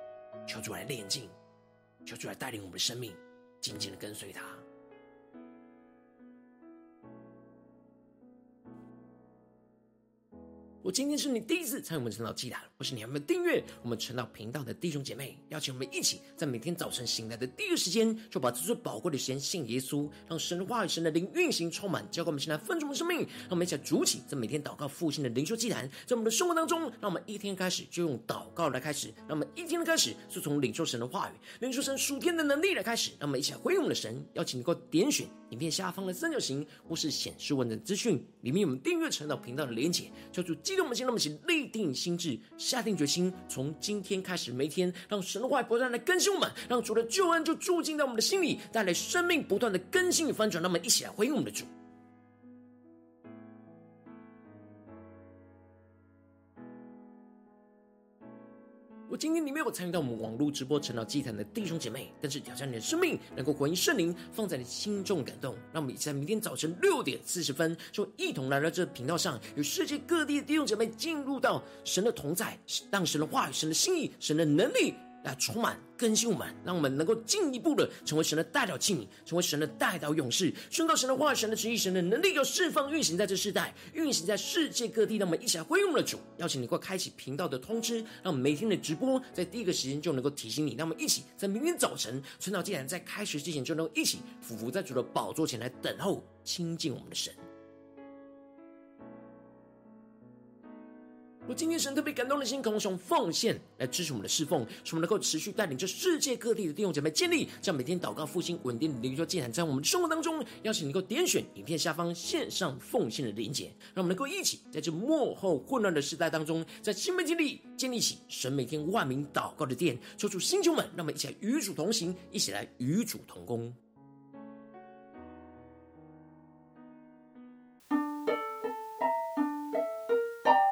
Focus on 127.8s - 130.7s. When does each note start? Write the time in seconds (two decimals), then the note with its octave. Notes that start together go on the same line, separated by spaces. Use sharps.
127.91 D4
128.27 A4 D5
128.64 A4
129.01 E5 A#5
129.37 D4
129.73 A4 E5
130.09 A#4
130.45 D5 G5 A#5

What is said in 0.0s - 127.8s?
求主来炼净，求主来带领我们的生命，紧紧的跟随他。我今天是你第一次参与我们晨祷祭坛，或是你还没有订阅我们晨祷频道的弟兄姐妹，邀请我们一起在每天早晨醒来的第一个时间，就把这最宝贵的时间献耶稣，让神的话语、神的灵运行充满，浇灌我们现在分盛的生命。让我们一起来筑起在每天祷告复兴的灵修祭坛，在我们的生活当中，让我们一天开始就用祷告来开始，让我们一天的开始就从领受神的话语、领受神属天的能力来开始。让我们一起来回应我们的神，邀请你给我点选影片下方的三角形，或是显示文的资讯里面有我们订阅晨祷频道的连结，叫做动我们心，让我们一起立定心智，下定决心，从今天开始，每天让神的话不断的更新我们，让主的救恩就住进在我们的心里，带来生命不断的更新与翻转。让我们一起来回应我们的主。我今天你没有参与到我们网络直播晨祷祭坛的弟兄姐妹，但是挑战你的生命，能够回应圣灵放在你心中感动，让我们一起在明天早晨六点四十分，就一同来到这频道上，与世界各地的弟兄姐妹进入到神的同在，让神的话语、神的心意、神的能力。来充满更新我们，让我们能够进一步的成为神的代表器皿，成为神的代表勇士，宣告神的话、神的旨意、神的能力，要释放运行在这世代，运行在世界各地。让我们一起来回应我们的主，邀请你快开启频道的通知，让我们每天的直播在第一个时间就能够提醒你。让我们一起在明天早晨，晨祷竟然在开始之前，就能够一起俯伏在主的宝座前来等候亲近我们的神。我今天神特别感动的心，渴望用奉献来支持我们的侍奉，使我们能够持续带领着世界各地的弟兄姐妹建立这样每天祷告复兴稳定的灵修祭坛，在我们的生活当中，邀请你能够点选影片下方线上奉献的连结，让我们能够一起在这幕后混乱的时代当中，在新媒体里建立起神每天万名祷告的殿，抽出星球们，让我们一起来与主同行，一起来与主同工。